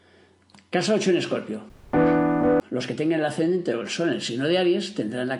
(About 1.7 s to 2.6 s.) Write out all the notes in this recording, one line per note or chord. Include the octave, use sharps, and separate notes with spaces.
E3 B3 D4
B3 D4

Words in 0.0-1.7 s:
Casa 8 en Escorpio.